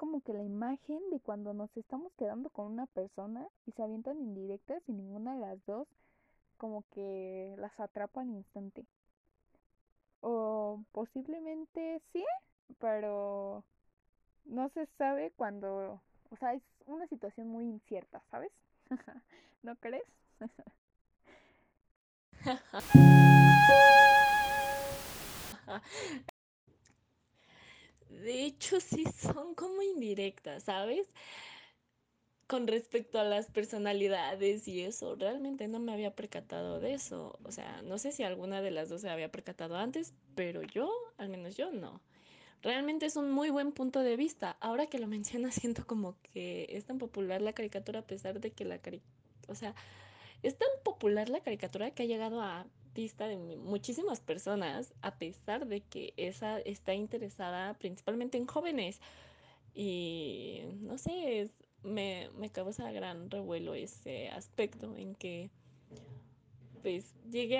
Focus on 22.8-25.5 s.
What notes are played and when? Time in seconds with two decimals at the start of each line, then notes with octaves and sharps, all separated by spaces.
22.94 C#3 F3 G#5
23.69 C#5